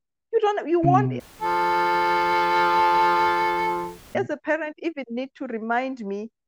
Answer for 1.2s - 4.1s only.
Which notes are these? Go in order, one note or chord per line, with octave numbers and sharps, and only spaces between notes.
F3 A4